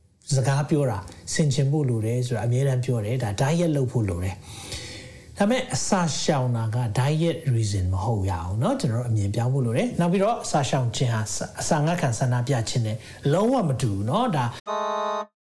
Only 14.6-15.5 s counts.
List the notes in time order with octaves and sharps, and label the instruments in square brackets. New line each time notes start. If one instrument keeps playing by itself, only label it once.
[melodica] G#3 A3 D#6